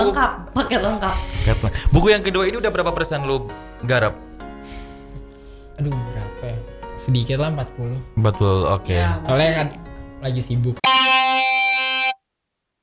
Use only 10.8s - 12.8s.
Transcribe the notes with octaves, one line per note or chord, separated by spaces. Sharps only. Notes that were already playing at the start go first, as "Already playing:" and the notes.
G5 C6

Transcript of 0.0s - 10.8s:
bu- Lengkap, paket lengkap. buku yang kedua ini udah berapa persen lu garap? Aduh, berapa ya? Sedikit lah 40. Betul, oke. Ya, Soalnya kan lagi sibuk